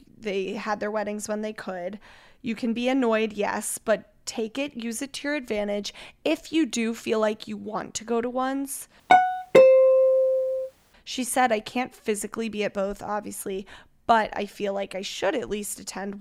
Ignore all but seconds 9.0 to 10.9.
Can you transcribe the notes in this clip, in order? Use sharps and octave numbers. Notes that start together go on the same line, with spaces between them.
F#5
C5